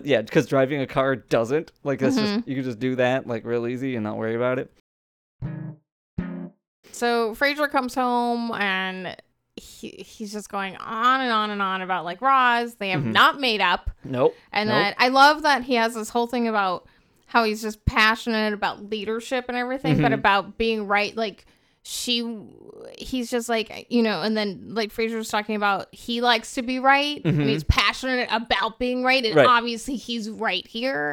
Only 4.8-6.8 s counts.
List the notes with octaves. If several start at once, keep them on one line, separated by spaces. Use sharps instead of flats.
C3 D#3 F#3
F3 G#3 C4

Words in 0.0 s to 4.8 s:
Yeah, because driving a car doesn't. Like that's Mm-hmm. just you can just do that like real easy and not worry about it.